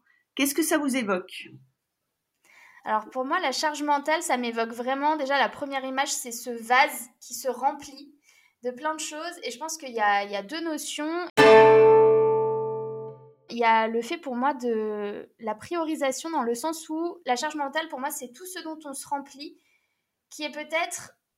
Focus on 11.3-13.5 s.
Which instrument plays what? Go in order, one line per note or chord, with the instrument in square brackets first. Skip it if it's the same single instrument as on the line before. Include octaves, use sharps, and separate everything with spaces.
[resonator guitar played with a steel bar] C3 A3 D4 A4 C5 A5